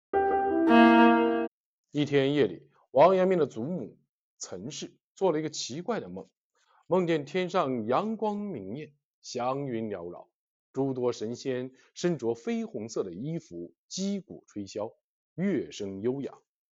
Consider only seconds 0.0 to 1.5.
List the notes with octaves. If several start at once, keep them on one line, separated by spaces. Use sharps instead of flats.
G4
G4
E4
A#3 E4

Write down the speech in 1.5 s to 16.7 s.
一天夜里，王阳明的祖母岑氏做了一个奇怪的梦，梦见天上阳光明艳，祥云缭绕，诸多神仙身着绯红色的衣服，击鼓吹箫，乐声悠扬。